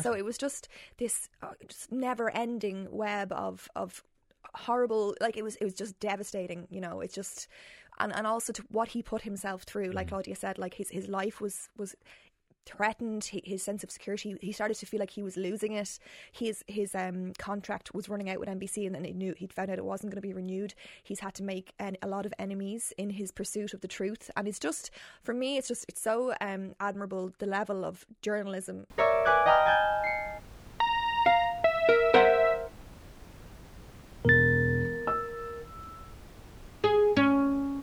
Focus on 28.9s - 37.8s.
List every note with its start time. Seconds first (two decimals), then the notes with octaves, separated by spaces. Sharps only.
28.98 A#4 C#5 D5 E5
29.25 B4 G#5 D6 F#6 G#6
29.46 D#5 G5 A#5 B5 D#6 F6
29.65 G#5 A5 G6 G#6
30.04 C7 C#7
30.80 A#5
31.26 F5
31.64 E5
31.89 A#4
32.14 A#4 C5 F#5
34.25 E1 A#4 A6
35.07 E6
36.84 G#4
37.17 C#4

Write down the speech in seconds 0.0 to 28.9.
so it was just this uh, just never-ending web of of horrible like it was it was just devastating you know? It's just and and also to what he put himself through like mm. Claudia said like his his life was was threatened. His sense of security he started to feel like he was losing it. His his um, contract was running out with NBC and then he knew he'd found out it wasn't going to be renewed. He's had to make an, a lot of enemies in his pursuit of the truth. And it's just for me it's just it's so um, admirable the level of journalism